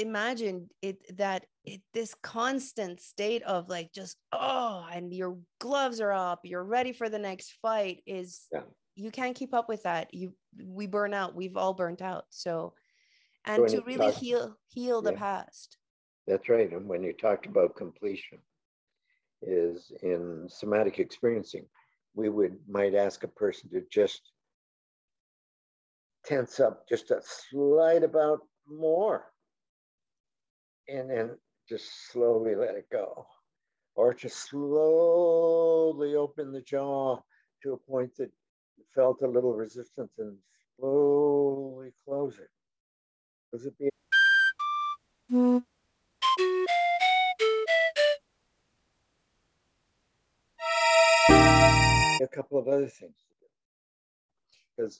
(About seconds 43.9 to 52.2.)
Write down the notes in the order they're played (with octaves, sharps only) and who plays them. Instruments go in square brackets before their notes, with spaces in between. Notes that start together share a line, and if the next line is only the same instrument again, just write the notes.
[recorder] G6
D6
[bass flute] B3
[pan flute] C6
F#4
F5
F#5
A4
E5
D5
[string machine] E5 [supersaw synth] A#5 D7 D#7
[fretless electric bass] A#1 A#2 C#4 [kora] D#3 G4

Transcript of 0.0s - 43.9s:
imagine it that it this constant state of like just oh and your gloves are up you're ready for the next fight is yeah. you can't keep up with that you we burn out we've all burnt out so and so to really talk, heal heal the yeah, past that's right and when you talked about completion is in somatic experiencing. We would might ask a person to just tense up just a slight about more and then just slowly let it go. Or just slowly open the jaw to a point that felt a little resistance and slowly close it. Because it'd be